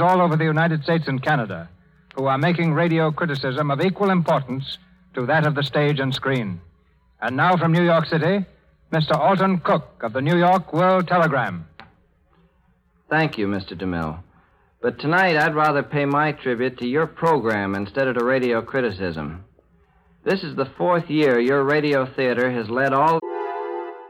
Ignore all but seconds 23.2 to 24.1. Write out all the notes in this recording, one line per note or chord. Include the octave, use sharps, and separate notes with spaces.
F4 G4 G#4 B4 A5 B5